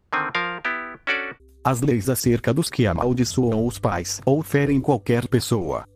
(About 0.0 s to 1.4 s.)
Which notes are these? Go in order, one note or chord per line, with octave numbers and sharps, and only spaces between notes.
D3 D#3 C4 G#5
F3 A#4 F5
B3 E4 G4
C#4 D4 F#4 A4 D5